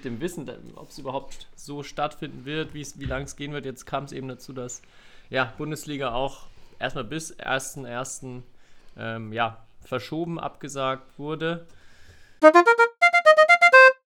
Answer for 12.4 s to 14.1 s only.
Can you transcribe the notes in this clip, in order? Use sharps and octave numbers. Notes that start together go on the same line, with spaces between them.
D#4
F4
A#4
A#4
F5
F5
D#5
D#5
F5
F5
C5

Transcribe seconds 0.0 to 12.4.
dem Wissen, ob es überhaupt so stattfinden wird, wie lange es gehen wird. Jetzt kam es eben dazu, dass ja, Bundesliga auch erstmal bis 1.1. Ähm, ja, verschoben, abgesagt wurde.